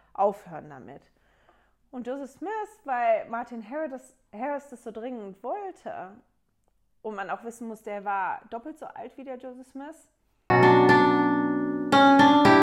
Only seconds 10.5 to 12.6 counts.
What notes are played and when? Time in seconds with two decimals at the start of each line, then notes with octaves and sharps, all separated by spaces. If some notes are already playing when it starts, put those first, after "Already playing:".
Already playing: B2 F#3 C#4 F#4
10.63 D4
10.89 D4
11.92 C#4
12.19 D4
12.45 E4 G4